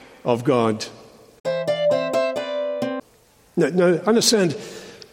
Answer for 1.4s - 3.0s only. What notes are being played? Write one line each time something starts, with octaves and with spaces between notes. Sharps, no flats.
E3 C5 E5
D5 F5
C4 C5 E5
C5 E5
C4 B4 D5
C4